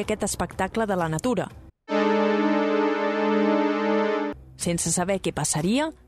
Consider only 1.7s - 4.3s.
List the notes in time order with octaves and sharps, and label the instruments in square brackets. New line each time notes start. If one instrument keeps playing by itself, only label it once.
[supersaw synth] G#3 D4 D#4 A4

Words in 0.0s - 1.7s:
aquest espectacle de la natura,